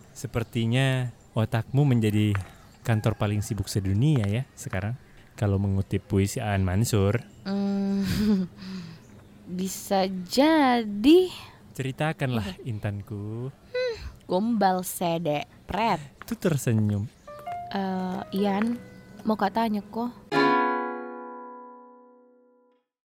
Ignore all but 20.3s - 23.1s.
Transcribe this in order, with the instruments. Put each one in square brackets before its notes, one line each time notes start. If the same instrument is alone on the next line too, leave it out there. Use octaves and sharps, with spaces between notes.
[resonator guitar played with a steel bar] B3 C#4 F4 G#4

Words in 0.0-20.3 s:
Sepertinya otakmu menjadi kantor paling sibuk sedunia ya sekarang. Kalau mengutip puisi Aan Mansur, Hmm, bisa jadi ceritakanlah Intanku. Gombal sede pret. Itu tersenyum. Eh, Ian, mau katanya kok,